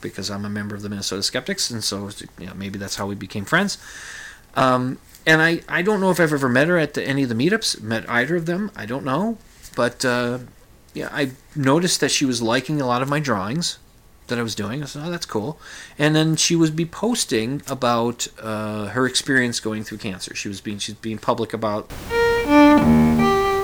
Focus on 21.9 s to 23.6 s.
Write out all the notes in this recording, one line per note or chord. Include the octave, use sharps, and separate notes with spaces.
A#4
D4
D#2
G4